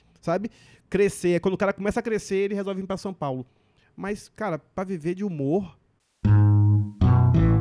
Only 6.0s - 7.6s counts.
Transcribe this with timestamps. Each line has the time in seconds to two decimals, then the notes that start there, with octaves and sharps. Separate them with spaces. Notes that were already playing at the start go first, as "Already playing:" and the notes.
6.25 G#2
7.01 F#2 B2
7.34 A1 E3